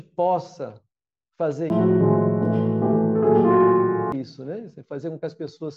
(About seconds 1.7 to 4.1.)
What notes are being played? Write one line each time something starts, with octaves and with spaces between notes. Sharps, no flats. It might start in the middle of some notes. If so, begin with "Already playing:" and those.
Already playing: A2 F3 G#3 E4
F#4
A2 F3 G#3
A2 E3 A3
A2 E3 A3 G4
A4
A#2 F#3 A3 G#4
G4
F4
F#4